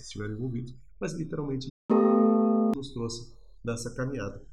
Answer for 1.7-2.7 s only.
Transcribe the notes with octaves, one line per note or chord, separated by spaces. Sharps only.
A3 B3 G4 A4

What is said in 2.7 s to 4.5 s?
nos trouxe dessa caminhada.